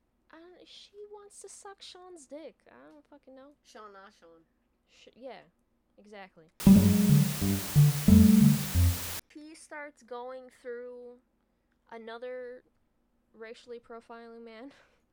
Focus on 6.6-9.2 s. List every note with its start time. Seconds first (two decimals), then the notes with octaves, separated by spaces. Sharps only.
6.67 G3
6.75 G2 F#3 G#3
7.09 D3
7.41 G2
7.76 D3
8.08 F2 G3 A3
8.41 D3
8.74 F2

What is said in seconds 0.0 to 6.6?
She wants to suck Sean's dick. I don't fucking know. Sean, not Sean. Sh- yeah, exactly.